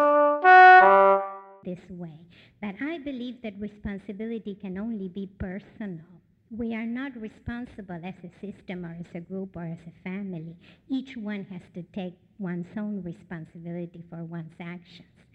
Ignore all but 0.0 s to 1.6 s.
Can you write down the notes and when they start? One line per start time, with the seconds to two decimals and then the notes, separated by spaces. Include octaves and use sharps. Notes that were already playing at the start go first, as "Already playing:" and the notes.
Already playing: D4
0.44 F#4
0.81 G3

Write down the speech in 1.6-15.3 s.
this way. But I believe that responsibility can only be personal. We are not responsible as a system or as a group or as a family. Each one has to take one's own responsibility for one's actions.